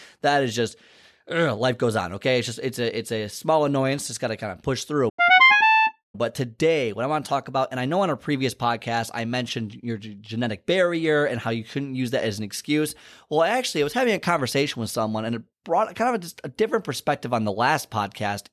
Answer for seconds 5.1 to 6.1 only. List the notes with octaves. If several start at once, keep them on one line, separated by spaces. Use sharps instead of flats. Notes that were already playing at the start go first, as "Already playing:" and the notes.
F5
F#5
C6
G#5
A5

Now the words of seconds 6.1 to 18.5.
But today, what I want to talk about, and I know on a previous podcast I mentioned your g- genetic barrier and how you couldn't use that as an excuse. Well, actually, I was having a conversation with someone, and it brought kind of a, a different perspective on the last podcast.